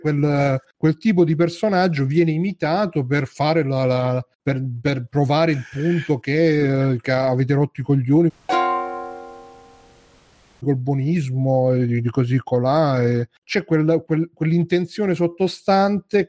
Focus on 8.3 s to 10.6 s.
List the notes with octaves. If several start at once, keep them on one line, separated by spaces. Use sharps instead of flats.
C4 F4 A#4 C#5 F#5